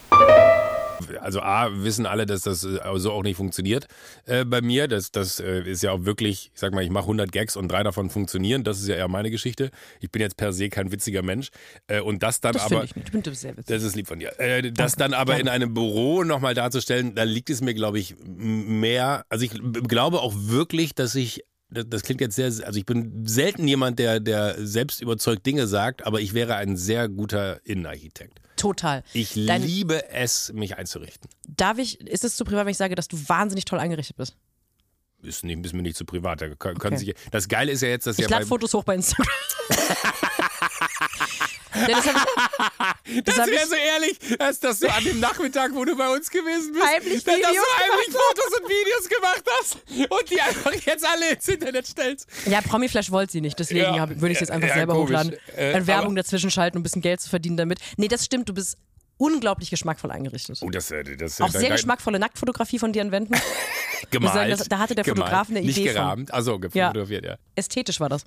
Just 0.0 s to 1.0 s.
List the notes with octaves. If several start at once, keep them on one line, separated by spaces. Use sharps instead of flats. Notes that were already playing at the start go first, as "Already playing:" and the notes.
D6
C#5
D#5
E5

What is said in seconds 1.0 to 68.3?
also A, wissen alle, dass das äh, so auch nicht funktioniert äh, bei mir. Das, das äh, ist ja auch wirklich, ich sag mal, ich mache 100 Gags und drei davon funktionieren. Das ist ja eher meine Geschichte. Ich bin jetzt per se kein witziger Mensch. Äh, und das dann Das aber. ich nicht. Ich bin sehr witzig. Das ist lieb von dir. Äh, das dann aber in einem Büro nochmal darzustellen, da liegt es mir, glaube ich, mehr. Also ich glaube auch wirklich, dass ich. Das klingt jetzt sehr, also ich bin selten jemand, der, der selbst überzeugt Dinge sagt, aber ich wäre ein sehr guter Innenarchitekt. Total. Ich Dein- liebe es, mich einzurichten. Darf ich, ist es zu privat, wenn ich sage, dass du wahnsinnig toll eingerichtet bist? Ist, nicht, ist mir nicht zu privat. Da können, Okay. sich, das Geile ist ja jetzt, dass Ich ja lade bei, Fotos hoch bei Instagram. ja, das Das, hab wäre so ehrlich, als dass du an dem Nachmittag, wo du bei uns gewesen bist, Heimlich dass Videos du heimlich Fotos und Videos gemacht hast und die einfach jetzt alle ins Internet stellst. Ja, Promiflash wollte sie nicht, deswegen Ja. würde ich es jetzt einfach Ja, selber komisch. hochladen. Äh, Werbung dazwischen schalten und ein bisschen Geld zu verdienen damit. Nee, das stimmt, du bist unglaublich geschmackvoll eingerichtet. Oh, das, äh, das Auch sehr geschmackvolle Nacktfotografie von dir an Wänden. gemalt. sagen, das- da hatte der gemalt. Fotograf eine Nicht Idee von. gerahmt, also fotografiert, ja. Ästhetisch war das.